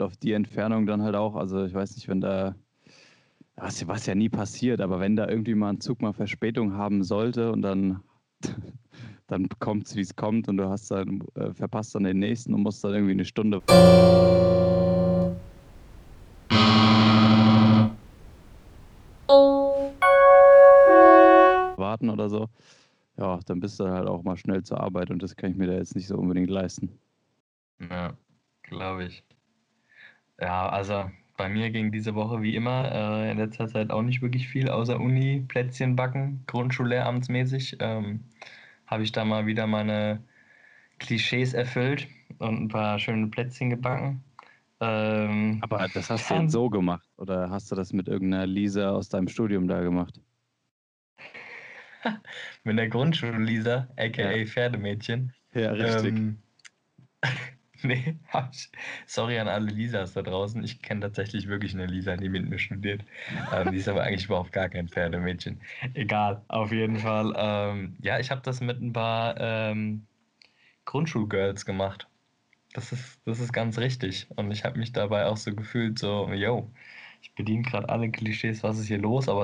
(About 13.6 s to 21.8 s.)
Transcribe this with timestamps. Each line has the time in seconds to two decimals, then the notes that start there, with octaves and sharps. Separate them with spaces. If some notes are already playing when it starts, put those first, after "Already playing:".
13.68 A#1 F#2 F3 D4 D6
16.52 A2 G#3
19.29 C#4
20.02 C#5 F#5 C#6
20.88 E4 F#4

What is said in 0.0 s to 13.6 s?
auf die Entfernung dann halt auch. Also ich weiß nicht, wenn da, was, was ja nie passiert, aber wenn da irgendwie mal ein Zug mal Verspätung haben sollte und dann dann kommt es, wie es kommt und du hast dann, äh, verpasst dann den nächsten und musst dann irgendwie eine Stunde